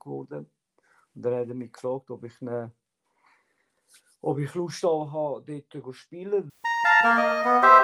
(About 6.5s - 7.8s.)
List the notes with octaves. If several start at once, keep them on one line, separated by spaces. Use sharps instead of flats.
A#5
F5 A5 A#5
A#3 A#4
D#5
B3
G4 C5 E5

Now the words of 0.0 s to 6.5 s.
geworden. Und dann hat er mich gefragt, ob ich eine, ob ich Lust habe, dort zu spielen.